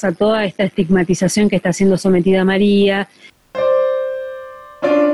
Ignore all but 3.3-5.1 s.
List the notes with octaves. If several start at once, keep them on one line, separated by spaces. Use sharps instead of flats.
C5 D5
C#4 D4 F4 D5